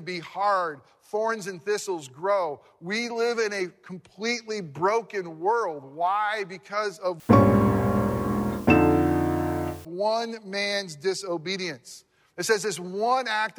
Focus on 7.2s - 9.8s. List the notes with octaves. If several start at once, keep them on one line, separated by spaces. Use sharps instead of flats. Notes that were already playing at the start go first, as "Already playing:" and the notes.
E1 A#1 G#2 G3 C#4 C#6
F2 D3 D#4 A4 E7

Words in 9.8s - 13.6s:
one man's disobedience. It says this one act